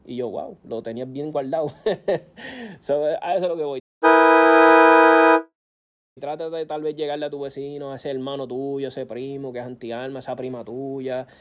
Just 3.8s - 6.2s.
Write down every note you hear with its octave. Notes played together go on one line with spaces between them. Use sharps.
E4 A#4 B4 G#5 D#6 G6